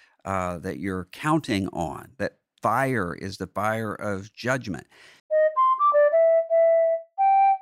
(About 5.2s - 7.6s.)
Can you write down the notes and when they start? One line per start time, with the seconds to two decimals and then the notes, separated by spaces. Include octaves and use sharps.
5.31 D#5
5.56 C6
5.79 D6
5.93 D5
6.12 E5
6.50 E5
7.18 G5